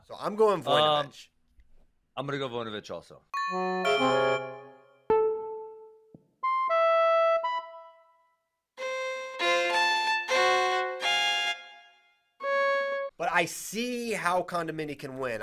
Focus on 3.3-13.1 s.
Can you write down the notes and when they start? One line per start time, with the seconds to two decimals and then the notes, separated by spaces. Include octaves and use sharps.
3.34 C#6 A6
3.50 F#3
3.85 G#4 C#5 E5 F5 F6 D7 G7
3.98 C3 C4 G#4
4.11 C#5
5.10 A4
6.44 C6
6.70 E5
7.44 B5
8.78 C5
9.40 F4 C5
9.71 A5
10.28 F#4 C5
11.01 F5 G#5
12.42 C#5